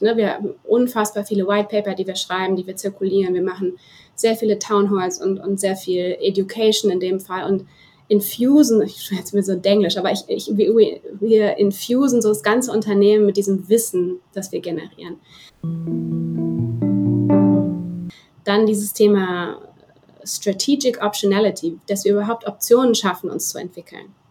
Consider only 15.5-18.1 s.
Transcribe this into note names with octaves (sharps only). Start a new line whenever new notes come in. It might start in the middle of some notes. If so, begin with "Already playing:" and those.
E3
A#3 E4
E3
A#3 E4
A#2
G3 D4
A#2
G3 D4
F3